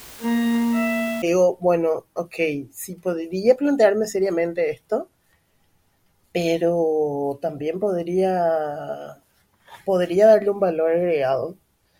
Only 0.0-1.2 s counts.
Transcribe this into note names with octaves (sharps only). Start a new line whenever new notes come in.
A#3 A#5
E5